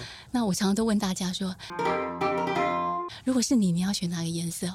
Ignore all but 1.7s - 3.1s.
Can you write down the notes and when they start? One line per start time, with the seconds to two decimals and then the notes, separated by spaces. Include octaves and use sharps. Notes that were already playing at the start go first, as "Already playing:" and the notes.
Already playing: F3
1.79 A#4
1.85 F2 G4
2.21 F2 G4
2.37 A#4
2.47 G4
2.55 F2 F4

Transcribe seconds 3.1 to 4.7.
如果是你，你要选哪个颜色？